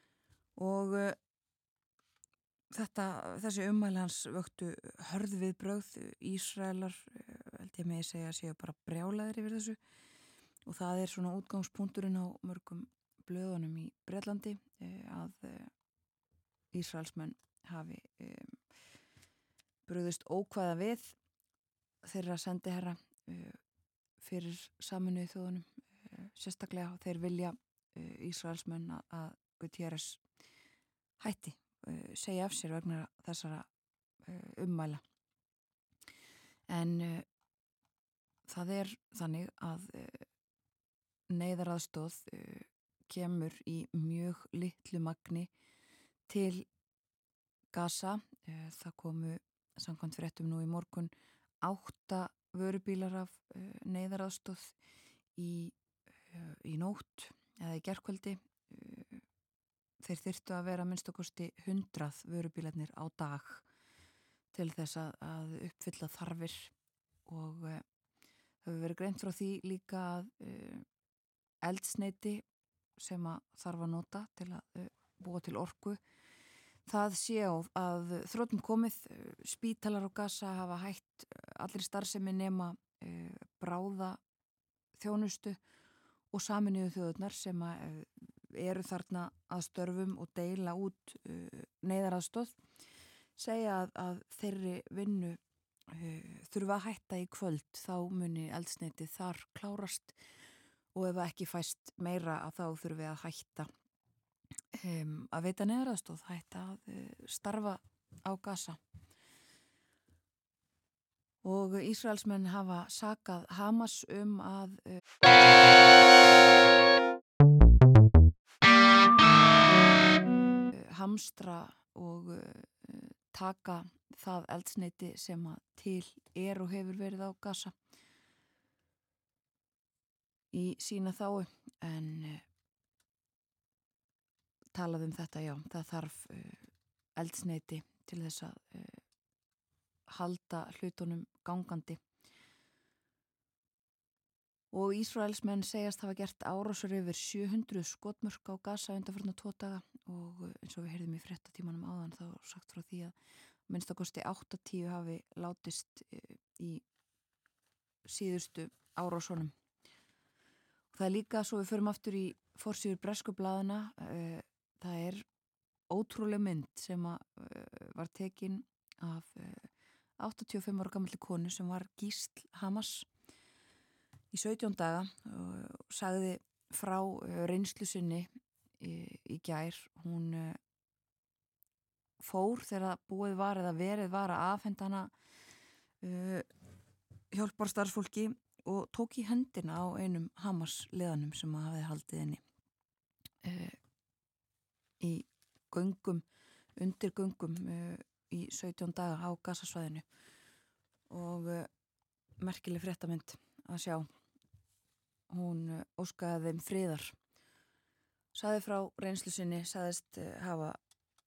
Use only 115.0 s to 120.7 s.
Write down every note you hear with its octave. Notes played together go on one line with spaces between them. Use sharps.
C4 F4 A#4 C#5 F#5 B5
D3
A#1
C3
A2
E2
G3 A#3 D6
D#3 A3 D#4 E5
F#3
B3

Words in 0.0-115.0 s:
Og uh, þetta, þessi ummæli hans vöktu hörð við bröð Ísraelar, uh, held ég með að segja séu bara brjálaðir yfir þessu. Og það er svona útgangspunkturinn á mörgum blöðunum í Breitlandi að Ísraelsmenn hafi um, bröðust ókvæða við þeirra sendi herra fyrir saminuð þjóðunum sérstaklega þeir vilja uh, Ísraelsmenn að Gutierrez hætti uh, segja af sér vegna þessara ummæla. En það er þannig að neyðaraðstóð kemur í mjög litlu magni til Gaza. Það komu samkvæmt fréttum nú í morgun átta vörubílar af neyðaraðstóð í í nótt eða í gerðkvöldi uh, þeir þyrtu að vera minnst okkursti hundrað vörubílarnir á dag til þess að uppfylla þarfir og uh, það hefur verið greint frá því líka að uh, eldsneiti sem að þarf að nota til að uh, búa til orku það sé á að þróttum komið uh, spítalar og gasa hafa hægt uh, allir starfsemi nema bráða þjónustu og saminuðu þjóðunar sem eh, eru þarna að störfum og deila út uh, neyðaraðstóð segja að, að þeirri vinnu þurfa að hætta í kvöld. Þá muni eldsneiti þar klárast og ef ekki fæst meira að þá þurfum við að hætta um, að veita neyðaraðstóð hætta að uh, starfa á gasa og Ísraelsmenn hafa sakað Hamas um að